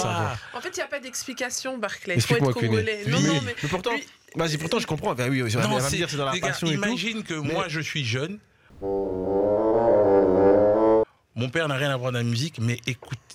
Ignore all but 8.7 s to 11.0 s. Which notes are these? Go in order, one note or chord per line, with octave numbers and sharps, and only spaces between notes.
G2
F#2
G2
G#2
A2
A#2
G#2
G2
F#2
G2
G#2
A2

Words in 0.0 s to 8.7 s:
savoir. En fait, il n'y a pas d'explication, Barclay. Il faut Explique-moi, être congolais. Non, Oui. non, mais. Mais pourtant, lui- vas-y, pourtant, je comprends. Ben oui, elle va Non, me dire c'est dans la gars, passion et tout. imagine que mais- moi je suis jeune,